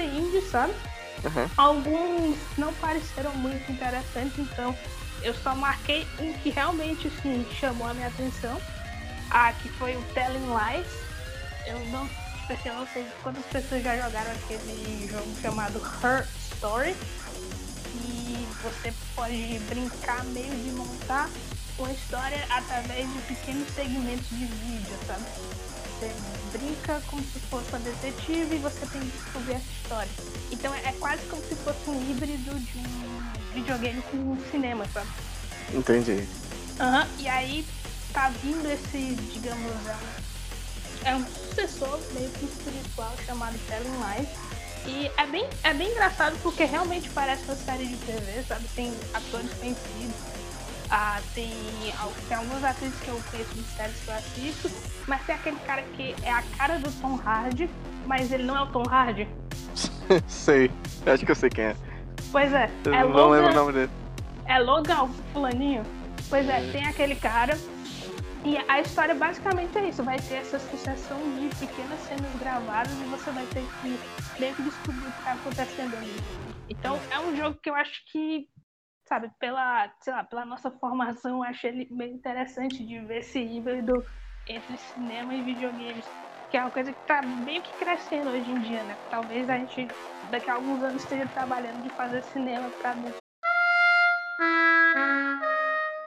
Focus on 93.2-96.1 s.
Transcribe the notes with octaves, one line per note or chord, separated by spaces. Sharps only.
F5
E4
C#4
D#5